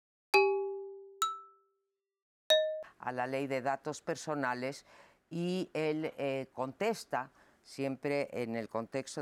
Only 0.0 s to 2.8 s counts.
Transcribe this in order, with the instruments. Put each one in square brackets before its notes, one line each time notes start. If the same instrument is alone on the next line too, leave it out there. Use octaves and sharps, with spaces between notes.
[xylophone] G4 G#5
E6
D#5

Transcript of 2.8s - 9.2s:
a la ley de datos personales y él eh, contesta siempre en el contexto